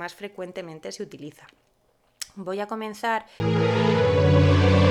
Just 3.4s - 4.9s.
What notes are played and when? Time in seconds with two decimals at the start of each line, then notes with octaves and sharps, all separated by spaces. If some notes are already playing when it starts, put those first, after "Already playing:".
Already playing: A2 E3 G#4 A#4
3.52 A4 B4
3.89 F#2 D3 B4 C#5
4.26 C5 D5